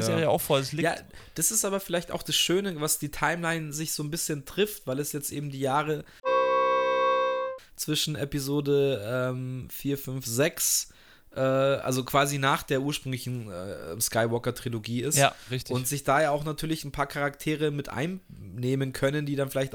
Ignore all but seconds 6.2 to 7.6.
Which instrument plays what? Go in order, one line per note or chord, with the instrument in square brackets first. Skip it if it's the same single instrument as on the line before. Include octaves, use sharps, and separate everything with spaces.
[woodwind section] C2 B5 C#6 [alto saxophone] C5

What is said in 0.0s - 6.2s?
Serie auch vor. Liegt Ja, das ist aber vielleicht auch das Schöne, was die Timeline sich so ein bisschen trifft, weil es jetzt eben die Jahre